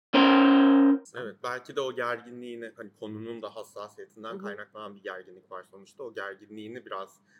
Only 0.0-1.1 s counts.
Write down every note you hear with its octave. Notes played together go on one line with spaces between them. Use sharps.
C#4 A#4 C5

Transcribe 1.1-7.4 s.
Evet belki de o gerginliğini hani konunun da hassasiyetinden kaynaklanan bir gerginlik var sonuçta. O gerginliğini biraz